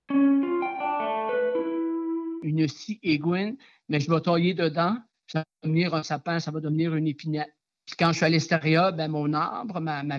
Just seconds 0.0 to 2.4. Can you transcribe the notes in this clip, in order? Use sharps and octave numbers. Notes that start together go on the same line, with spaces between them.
C#4
F4
G5
D4
A3
B4
E4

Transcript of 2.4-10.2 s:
une scie aiguine, mais je vais tailler dedans, ça va devenir un sapin, ça va devenir une épinette. Puis quand je suis à l'extérieur, ben, mon arbre, ma, ma